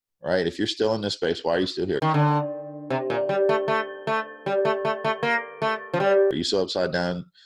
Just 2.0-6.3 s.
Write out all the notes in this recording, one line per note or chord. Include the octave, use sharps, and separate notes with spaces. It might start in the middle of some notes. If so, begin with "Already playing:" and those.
D#3
D3
C3
A#2
G3
A3
A3
A3
G3
A3
A3
A3
A#3
A3
F3
G3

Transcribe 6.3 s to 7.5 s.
Are you still upside down,